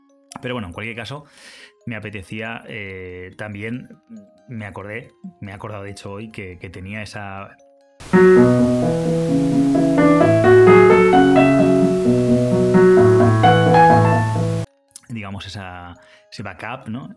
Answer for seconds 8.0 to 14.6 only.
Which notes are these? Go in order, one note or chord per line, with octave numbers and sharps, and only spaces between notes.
F#3
B2
B2
E3
E3
C#3
C#3
E3 E4
E3 D4
A2 E4
A2 F#4
F#3 G#4
F#3 A4
C#3 F#5
C#3 E5
F#3 E5
F#3
B2
B2
F#3
F#3
A2
A2
E3 F#5
E3
G#5
A2
A5
A2
E3